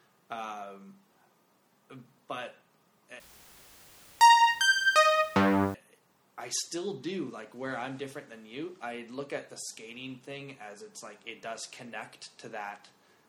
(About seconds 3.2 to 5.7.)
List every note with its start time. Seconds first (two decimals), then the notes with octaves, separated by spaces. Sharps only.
4.21 A#5
4.61 G6
4.96 D#5
5.36 G2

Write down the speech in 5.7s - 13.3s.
I still do like where I'm different than you. I look at the skating thing as it's like it does connect to that